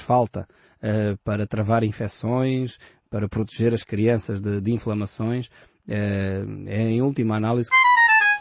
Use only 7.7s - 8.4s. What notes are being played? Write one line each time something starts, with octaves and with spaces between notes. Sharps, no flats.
C6
B5
A#5
A5
G#5